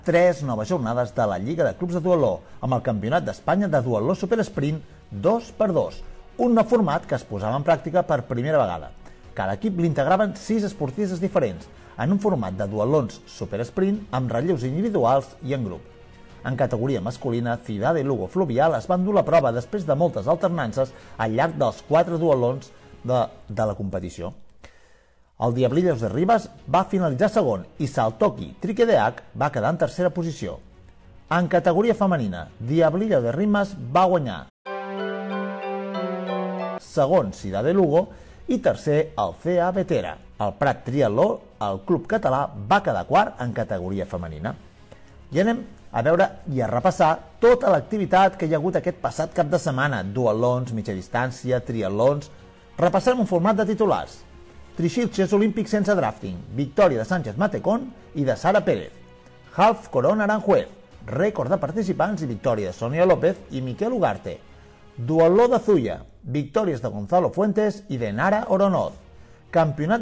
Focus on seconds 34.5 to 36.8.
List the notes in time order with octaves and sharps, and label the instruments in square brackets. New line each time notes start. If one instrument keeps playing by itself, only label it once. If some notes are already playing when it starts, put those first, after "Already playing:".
[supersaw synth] G3 [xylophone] C5 G5 C6 G6
[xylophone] A4 E5 B5 F#6
C5 G5 C6 F#6
G4 C5 G5
[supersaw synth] F#3 [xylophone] C5 E5 B5 E6
[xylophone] B4 D5 G5 C6
E5 A5 D6